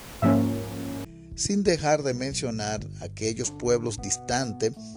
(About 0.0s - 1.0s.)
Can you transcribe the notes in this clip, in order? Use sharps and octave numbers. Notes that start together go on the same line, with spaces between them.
G#2 F3 A#3 C#4 E5